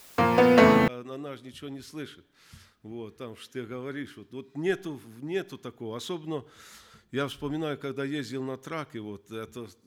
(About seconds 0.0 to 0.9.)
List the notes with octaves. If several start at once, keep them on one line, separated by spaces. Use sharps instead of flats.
A#2 F3 A#3
B3
F2 C#3 E3 A3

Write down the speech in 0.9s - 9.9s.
она же ничего не слышит. Вот, там, что ты говоришь, вот, вот нету, нету такого. Особенно, я вспоминаю, когда ездил на траке, вот это,